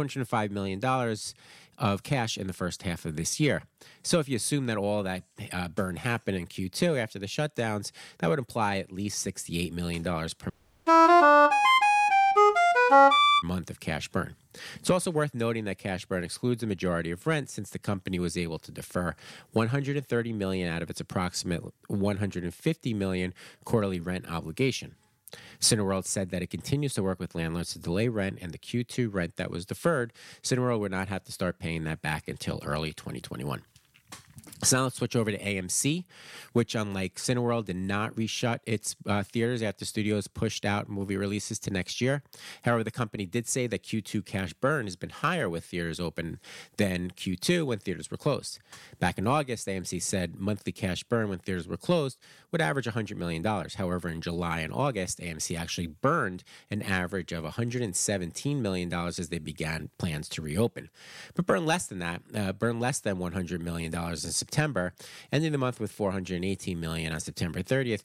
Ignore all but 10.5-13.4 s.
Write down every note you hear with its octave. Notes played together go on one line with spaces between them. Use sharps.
E4
F4
D4
G#5
C6
G#5
G5
G#4
F5
B4
C#4
D6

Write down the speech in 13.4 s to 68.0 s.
month of cash burn. It's also worth noting that cash burn excludes a majority of rent since the company was able to defer 130 million out of its approximate 150 million quarterly rent obligation. Cineworld said that it continues to work with landlords to delay rent, and the Q2 rent that was deferred, Cineworld would not have to start paying that back until early 2021. So now let's switch over to AMC, which, unlike Cineworld, did not reshut its uh, theaters after studios pushed out movie releases to next year. However, the company did say that Q2 cash burn has been higher with theaters open than Q2 when theaters were closed. Back in August, AMC said monthly cash burn when theaters were closed would average $100 million. However, in July and August, AMC actually burned an average of $117 million as they began plans to reopen. But burn less than that, uh, burn less than $100 million in September, ending the month with 418 million on September 30th,